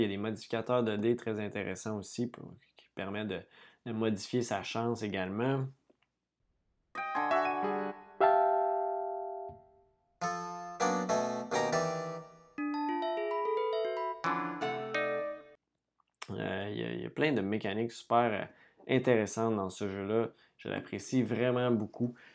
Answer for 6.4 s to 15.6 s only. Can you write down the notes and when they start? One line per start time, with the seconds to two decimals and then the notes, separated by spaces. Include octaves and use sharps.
6.95 D#5 G5
7.15 D3 G#5 C6
7.31 F#4 E5 E6
7.45 D#7
7.63 G3 G#4
8.21 G4 E5 F5 G5 A5
10.22 F3 A4
10.80 F#3 A#3 B3 C#4 D4 D5
11.09 B2 A3 C#4
11.52 D#2 B2 C#4 G5 A#5 D6
11.73 D#3 E3 G4 D5
12.58 D4
12.74 A5
12.89 F4
13.02 E5
13.17 G#4
13.31 B5
13.45 A4
13.57 B4
13.73 E5
13.85 F#4
13.97 B5
14.24 D3 E3 F3 C#4 D4
14.61 C3 A3 F#5
14.94 D#4 D5